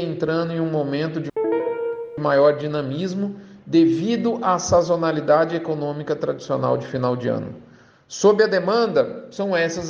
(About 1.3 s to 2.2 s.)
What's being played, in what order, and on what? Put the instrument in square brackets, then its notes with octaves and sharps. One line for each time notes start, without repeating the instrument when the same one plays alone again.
[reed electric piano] A4
E4
A#4
B4
A#4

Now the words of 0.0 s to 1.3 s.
entrando em um momento de